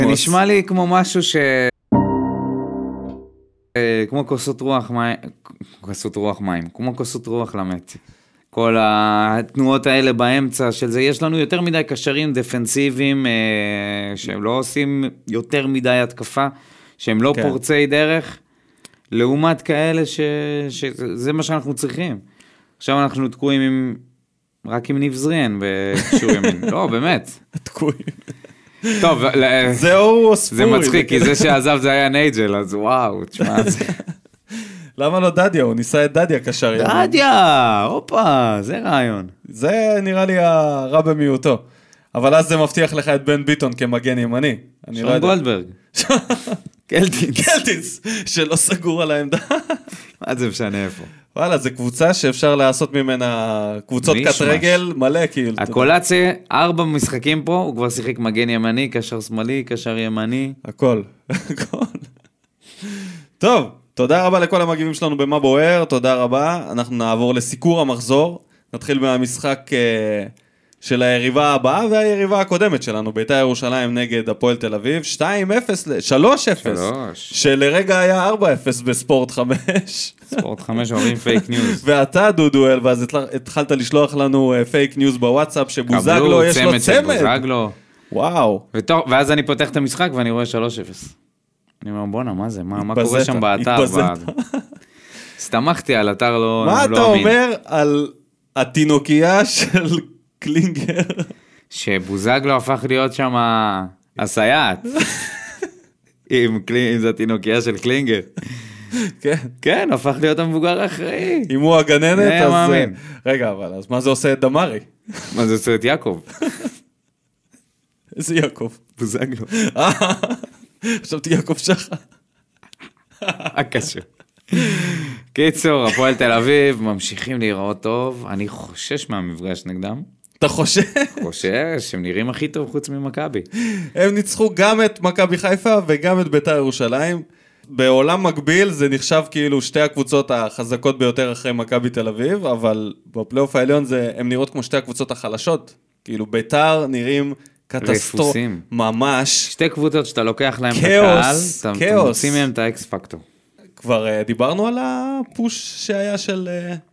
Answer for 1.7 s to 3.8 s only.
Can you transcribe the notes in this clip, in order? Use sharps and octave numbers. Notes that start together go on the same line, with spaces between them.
C2 G2 D4 A#5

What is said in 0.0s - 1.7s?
זה נשמע לי כמו משהו ש...